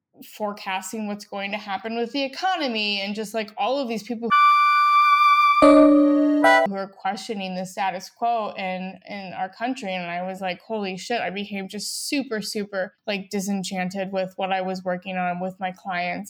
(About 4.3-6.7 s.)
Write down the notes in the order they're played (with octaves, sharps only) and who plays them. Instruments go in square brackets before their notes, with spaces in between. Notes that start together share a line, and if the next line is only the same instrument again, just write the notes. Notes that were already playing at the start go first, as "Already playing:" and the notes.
[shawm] D6 [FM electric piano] F#6
[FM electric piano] D4 C#5 D#5
[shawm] B4 [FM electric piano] E5 G5